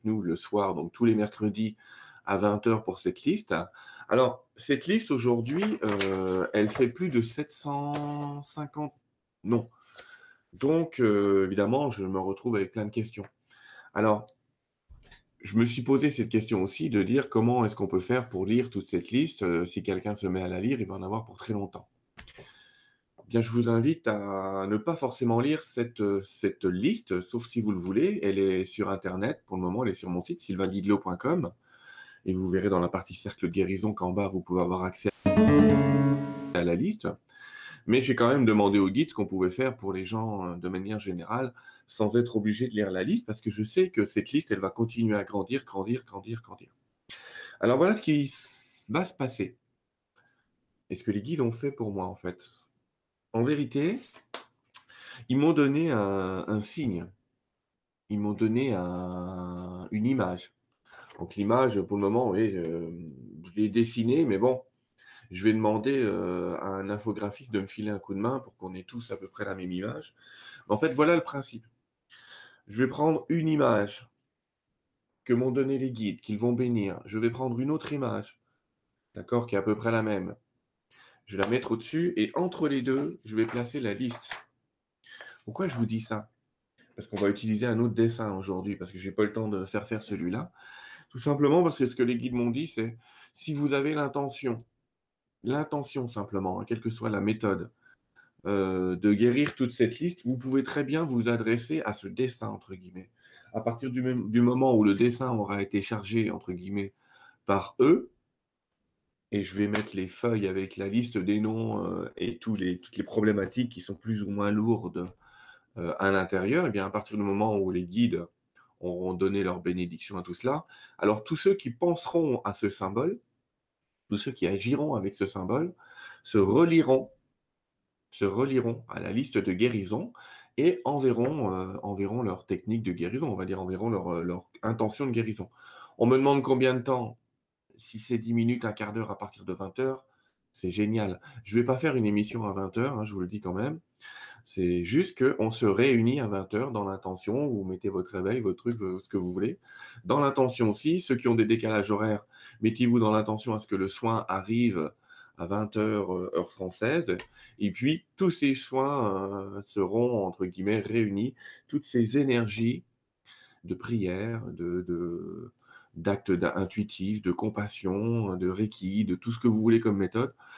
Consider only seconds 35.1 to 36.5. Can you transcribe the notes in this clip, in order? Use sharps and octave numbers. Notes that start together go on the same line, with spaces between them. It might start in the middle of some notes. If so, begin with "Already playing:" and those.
D#4
A3
D3
A3
C#3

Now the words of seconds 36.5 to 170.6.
à la liste. Mais j'ai quand même demandé au guide ce qu'on pouvait faire pour les gens euh, de manière générale, sans être obligé de lire la liste, parce que je sais que cette liste, elle va continuer à grandir, grandir, grandir, grandir. Alors voilà ce qui va se passer. Et ce que les guides ont fait pour moi, en fait. En vérité, ils m'ont donné un, signe. Ils m'ont donné une image. Donc l'image, pour le moment, oui, je, l'ai dessinée, mais bon, je vais demander euh, à un infographiste de me filer un coup de main pour qu'on ait tous à peu près la même image. en fait, voilà le principe. Je vais prendre une image que m'ont donné les guides, qu'ils vont bénir. Je vais prendre une autre image, d'accord, qui est à peu près la même. Je vais la mettre au-dessus et entre les deux, je vais placer la liste. Pourquoi je vous dis ça? Parce qu'on va utiliser un autre dessin aujourd'hui, parce que je n'ai pas le temps de faire faire celui-là. Tout simplement parce que ce que les guides m'ont dit, c'est si vous avez l'intention, l'intention simplement, hein, quelle que soit la méthode, euh, de guérir toute cette liste, vous pouvez très bien vous adresser à ce dessin, entre guillemets. À partir du, moment où le dessin aura été chargé, entre guillemets, par eux, et je vais mettre les feuilles avec la liste des noms euh, et toutes les problématiques qui sont plus ou moins lourdes euh, à l'intérieur, et eh bien à partir du moment où les guides auront donné leur bénédiction à tout cela, alors tous ceux qui penseront à ce symbole, tous ceux qui agiront avec ce symbole, se reliront se reliront à la liste de guérison et enverront, euh, leur technique de guérison, on va dire, enverront leur, euh, leur intention de guérison. On me demande combien de temps Si c'est 10 minutes, un quart d'heure à partir de 20 heures, c'est génial. Je ne vais pas faire une émission à 20 heures, hein, je vous le dis quand même. C'est juste qu'on se réunit à 20 heures dans l'intention, vous mettez votre réveil, votre truc, ce que vous voulez. Dans l'intention aussi, ceux qui ont des décalages horaires, mettez-vous dans l'intention à ce que le soin arrive à 20h euh, heure française. Et puis, tous ces soins euh, seront, entre guillemets, réunis. Toutes ces énergies de prière, de, d'actes intuitifs, de compassion, de reiki, de tout ce que vous voulez comme méthode,